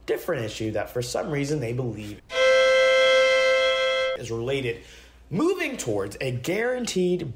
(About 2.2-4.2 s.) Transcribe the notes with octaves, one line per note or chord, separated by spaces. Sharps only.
C5 E5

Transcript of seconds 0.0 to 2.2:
different issue that for some reason they believe